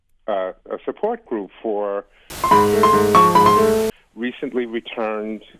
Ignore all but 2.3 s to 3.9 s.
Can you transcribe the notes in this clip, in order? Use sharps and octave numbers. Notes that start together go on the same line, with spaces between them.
C6
G#2 B5
A3
C6
G#2
F3 C#6
G#2 B5
C6
A3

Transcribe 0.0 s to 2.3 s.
uh, a support group for